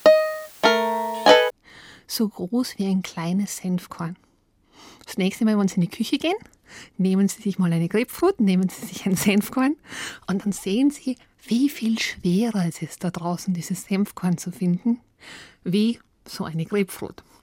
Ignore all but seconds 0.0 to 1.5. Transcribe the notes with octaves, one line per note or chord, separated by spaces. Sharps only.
D#5
A3 A#4
A4 B4 D#5 G#5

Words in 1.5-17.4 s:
so groß wie ein kleines Senfkorn. Das nächste Mal, wenn Sie in die Küche gehen, nehmen Sie sich mal eine Grapefruit, nehmen Sie sich ein Senfkorn und dann sehen Sie, wie viel schwerer es ist, da draußen dieses Senfkorn zu finden, wie so eine Grapefruit.